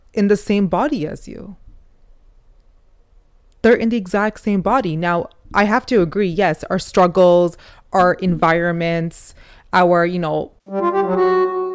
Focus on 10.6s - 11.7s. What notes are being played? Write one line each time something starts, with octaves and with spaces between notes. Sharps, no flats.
G3
F4
G4
F#3
F#4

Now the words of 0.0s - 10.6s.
in the same body as you. They're in the exact same body. Now, I have to agree, yes, our struggles, our environments, our, you know,